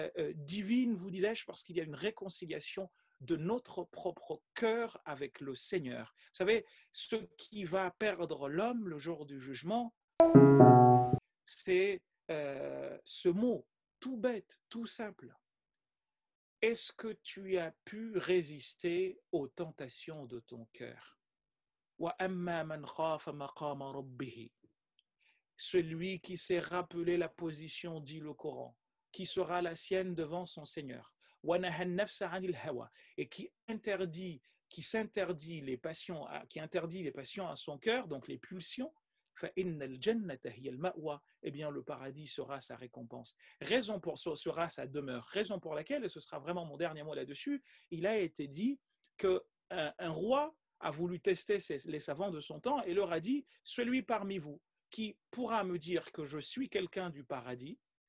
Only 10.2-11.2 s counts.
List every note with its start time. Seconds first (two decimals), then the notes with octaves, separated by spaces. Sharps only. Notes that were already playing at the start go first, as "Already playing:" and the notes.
Already playing: E4
10.35 C#3
10.60 B2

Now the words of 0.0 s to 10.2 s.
divine, vous disais-je, parce qu'il y a une réconciliation de notre propre cœur avec le Seigneur. Vous savez, ce qui va perdre l'homme le jour du jugement,